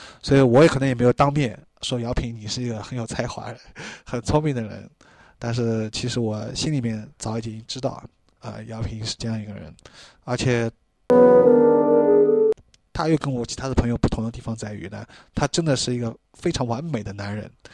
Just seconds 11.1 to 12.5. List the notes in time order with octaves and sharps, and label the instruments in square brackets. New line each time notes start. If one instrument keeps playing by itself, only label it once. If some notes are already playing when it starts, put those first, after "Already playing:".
Already playing: [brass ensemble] E2 C#3 F#3 B3 [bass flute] B4
[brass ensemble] D#3 G#3 B3 D4 [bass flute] A#4
[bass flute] A#4
G#4
A4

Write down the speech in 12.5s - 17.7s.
他又跟我其他的朋友不同的地方在于呢，他真的是一个非常完美的男人，